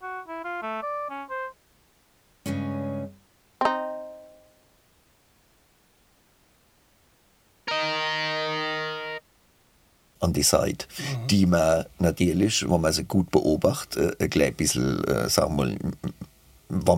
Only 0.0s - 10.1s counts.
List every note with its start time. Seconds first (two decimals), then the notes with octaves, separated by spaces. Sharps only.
0.03 F#4
0.28 E4
0.44 F4
0.62 A3
0.83 D5
1.10 C#4
1.30 C5
2.46 G2 C#3 G#3 C#4
3.61 C4 D#4
7.68 A#4 D#5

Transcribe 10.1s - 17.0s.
an die Seite, die man natürlich, wenn man sie gut beobachtet, äh, gleich ein bisschen, äh, sagen wir mal, wenn